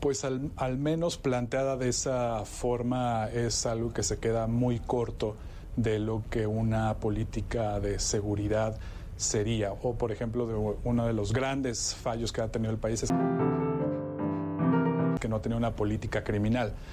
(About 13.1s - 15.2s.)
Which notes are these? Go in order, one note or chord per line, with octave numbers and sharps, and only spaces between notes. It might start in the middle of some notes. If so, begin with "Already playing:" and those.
Already playing: F2 C3 E3 F4
G4
D2 C3 E3 A4
A4
G2 D3 C5
G2 E3
F2 C3 E3
A#4
A#4
C3 E3